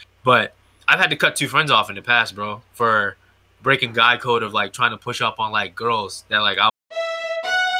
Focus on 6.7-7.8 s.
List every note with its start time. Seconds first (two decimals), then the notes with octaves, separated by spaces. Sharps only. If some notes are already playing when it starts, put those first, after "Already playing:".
6.92 E5
7.44 F#5